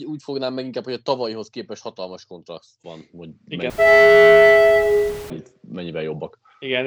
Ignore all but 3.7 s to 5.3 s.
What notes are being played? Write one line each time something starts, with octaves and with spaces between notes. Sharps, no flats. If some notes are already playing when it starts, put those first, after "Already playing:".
G#4 E5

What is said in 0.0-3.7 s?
úgy fognám meg inkább, hogy a tavalyhoz képest hatalmas kontraszt van, hogy igen.